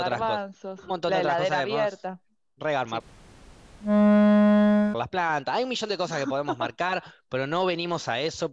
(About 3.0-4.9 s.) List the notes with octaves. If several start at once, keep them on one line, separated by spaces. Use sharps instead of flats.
G#3